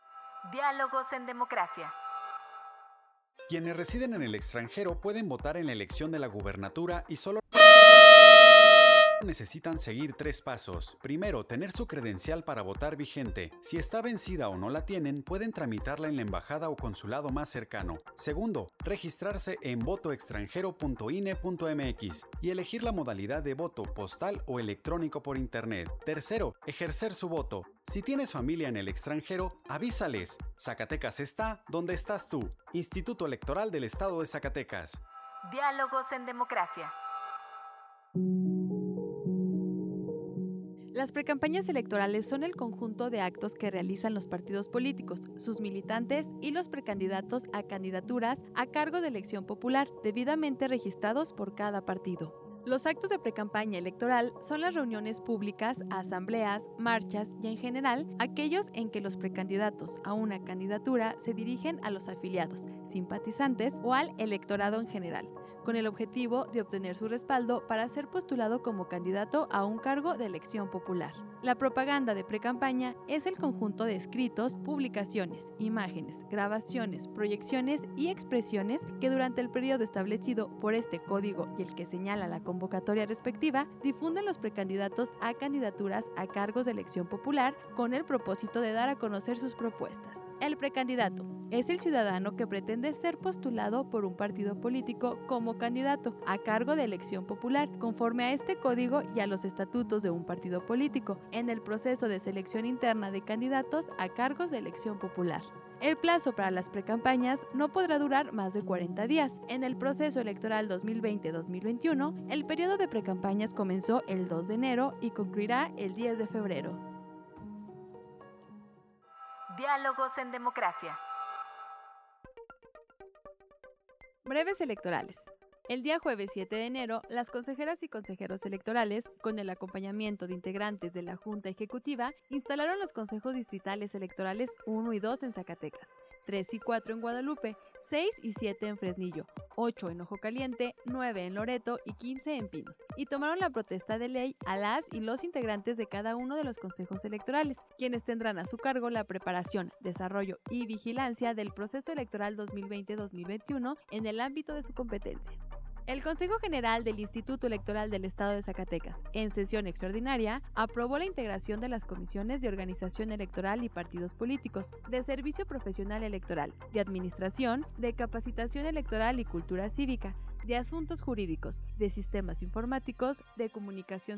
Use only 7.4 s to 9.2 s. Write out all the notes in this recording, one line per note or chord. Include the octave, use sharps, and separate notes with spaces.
D#5 E5